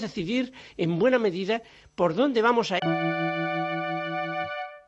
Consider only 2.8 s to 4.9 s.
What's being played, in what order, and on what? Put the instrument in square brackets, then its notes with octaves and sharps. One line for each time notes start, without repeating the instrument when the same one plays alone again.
[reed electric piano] E3 E4 [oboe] D5 [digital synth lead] F#5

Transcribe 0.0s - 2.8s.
decidir en buena medida por dónde vamos a